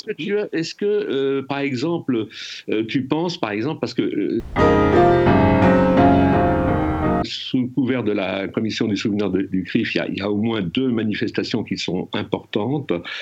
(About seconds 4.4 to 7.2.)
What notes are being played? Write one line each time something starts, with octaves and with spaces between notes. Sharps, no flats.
F2 C#3 G#3 D#4 A#4
C3 F3 A#3 F4
G#1 F#2 C#3
C#3 F#3 C4
F#2 C#3 G#3 C#4 F4
D#2 C#3 F#3 C4 F4
F1 D#2 D#3
C#3 F#3 A#3 D#4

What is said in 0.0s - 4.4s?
que, tu est-ce que par exemple, tu penses, par exemple, parce que